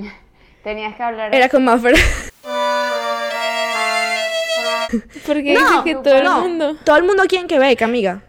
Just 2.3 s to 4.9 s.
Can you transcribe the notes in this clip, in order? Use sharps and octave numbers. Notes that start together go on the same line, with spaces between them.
B3 D5
A#3
A#3 E5
A3 F5
E5
A#3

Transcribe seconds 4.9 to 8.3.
Porque dice que todo el no, mundo. todo el mundo aquí en Quebec, amiga.